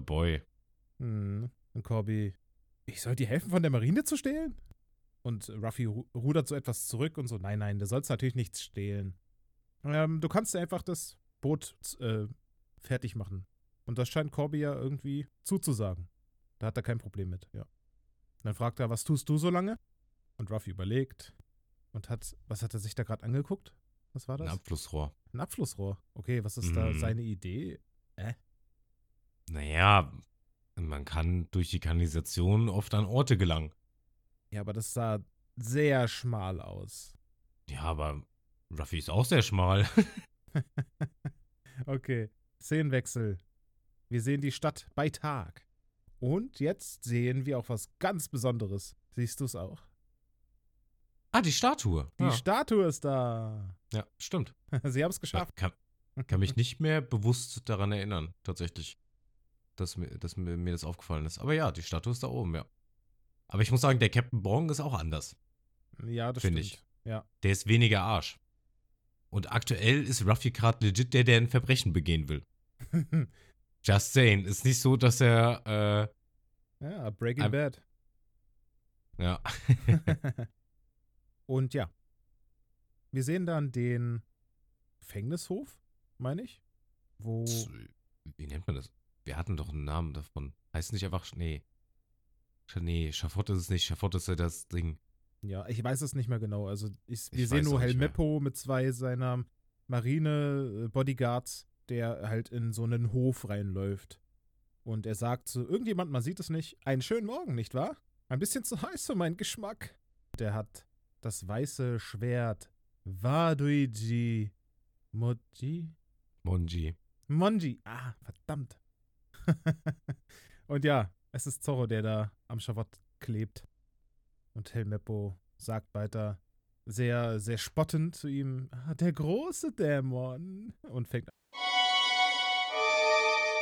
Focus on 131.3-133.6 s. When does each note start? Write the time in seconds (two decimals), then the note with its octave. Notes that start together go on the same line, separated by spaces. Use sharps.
131.57 F#5 B5 C#6
132.72 A4 D#5 D6